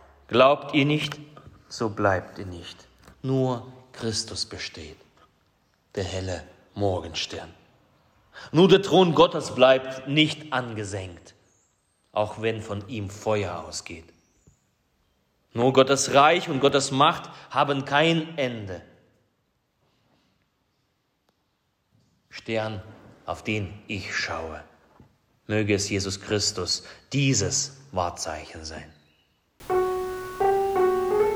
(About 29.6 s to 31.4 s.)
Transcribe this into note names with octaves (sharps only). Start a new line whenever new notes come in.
F#4
G4
F#4
G#4
A4